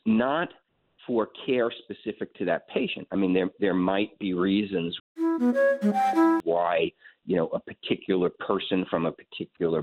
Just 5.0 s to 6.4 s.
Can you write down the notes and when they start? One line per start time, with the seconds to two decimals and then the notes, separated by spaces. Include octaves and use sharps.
5.18 E4
5.39 B3
5.54 C#5
5.82 G#3
5.93 G5
6.15 E4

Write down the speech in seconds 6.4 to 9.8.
why you know a particular person from a particular